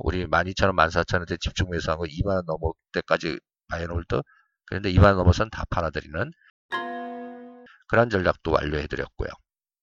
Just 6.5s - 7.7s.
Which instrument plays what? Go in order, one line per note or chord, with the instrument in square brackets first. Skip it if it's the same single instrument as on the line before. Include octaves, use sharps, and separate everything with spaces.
[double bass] B3 [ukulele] F4 [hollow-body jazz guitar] A#5 C6 [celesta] G#6